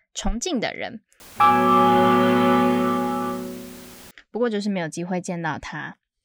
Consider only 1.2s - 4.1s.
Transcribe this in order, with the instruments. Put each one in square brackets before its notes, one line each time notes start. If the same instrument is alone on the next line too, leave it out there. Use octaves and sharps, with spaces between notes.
[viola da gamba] A2 F#3 B3 [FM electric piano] G#5 D6 E6